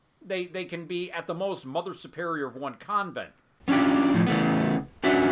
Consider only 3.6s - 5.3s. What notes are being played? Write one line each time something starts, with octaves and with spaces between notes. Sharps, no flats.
B3 C#4 D4 F4 G4
A2 F3
C#3 E3 A3 B3
C#4 D4 F#4 B4 E5 F#5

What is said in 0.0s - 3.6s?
they they can be at the most mother superior of one convent.